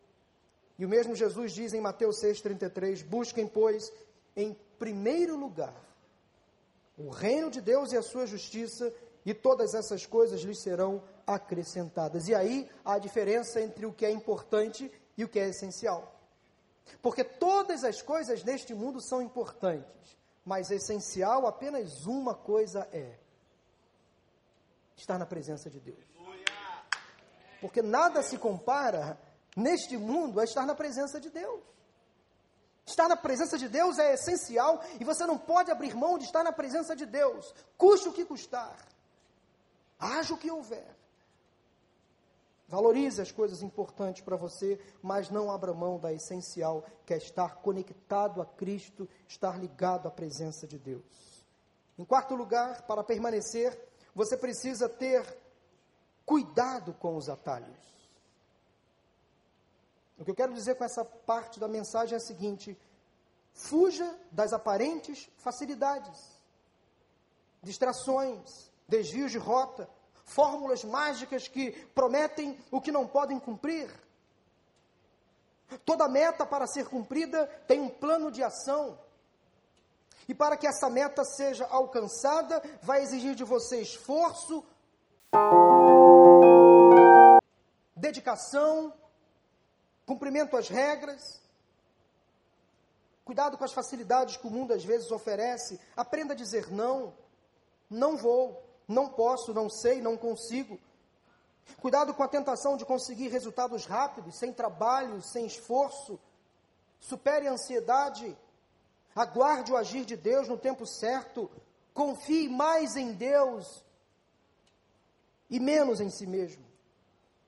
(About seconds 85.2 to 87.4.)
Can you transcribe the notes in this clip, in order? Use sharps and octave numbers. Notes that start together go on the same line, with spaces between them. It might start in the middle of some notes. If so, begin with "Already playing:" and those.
G#3 A5
F3
C4
G#5
C4 A5
F3
F3
A#3 G#5
A#3
A#3
F#5
A#3 G5
A#3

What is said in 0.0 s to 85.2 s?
E o mesmo Jesus diz em Mateus 6,33: Busquem, pois, em primeiro lugar o reino de Deus e a sua justiça, e todas essas coisas lhes serão acrescentadas. E aí há a diferença entre o que é importante e o que é essencial. Porque todas as coisas neste mundo são importantes, mas essencial apenas uma coisa é: estar na presença de Deus. Porque nada se compara neste mundo a estar na presença de Deus. Estar na presença de Deus é essencial e você não pode abrir mão de estar na presença de Deus, custe o que custar, haja o que houver. Valorize as coisas importantes para você, mas não abra mão da essencial, que é estar conectado a Cristo, estar ligado à presença de Deus. Em quarto lugar, para permanecer, você precisa ter cuidado com os atalhos. O que eu quero dizer com essa parte da mensagem é a seguinte: fuja das aparentes facilidades, distrações, desvios de rota, fórmulas mágicas que prometem o que não podem cumprir. Toda meta para ser cumprida tem um plano de ação. E para que essa meta seja alcançada, vai exigir de você esforço,